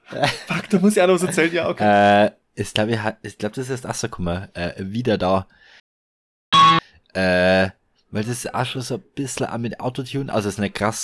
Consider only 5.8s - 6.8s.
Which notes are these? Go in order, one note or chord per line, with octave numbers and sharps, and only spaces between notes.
E3 C#6